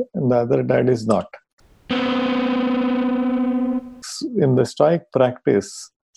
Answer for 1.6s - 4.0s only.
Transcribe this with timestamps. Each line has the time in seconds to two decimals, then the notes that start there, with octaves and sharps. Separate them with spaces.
1.91 B3 C4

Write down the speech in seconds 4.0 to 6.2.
In the stoic practice,